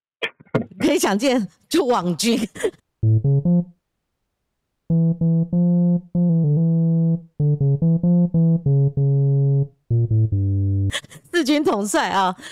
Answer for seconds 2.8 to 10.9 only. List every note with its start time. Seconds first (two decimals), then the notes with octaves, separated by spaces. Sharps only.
3.03 A2
3.24 C#3
3.45 F3
4.90 E3
5.21 E3
5.53 F3
6.15 F3
6.29 E3
6.44 D3
6.57 E3
7.40 D3
7.60 C#3
7.82 E3
8.03 F3
8.34 E3
8.66 C#3
8.97 C#3
9.90 A#2
10.11 A2
10.32 G2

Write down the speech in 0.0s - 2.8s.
可以想见，就网军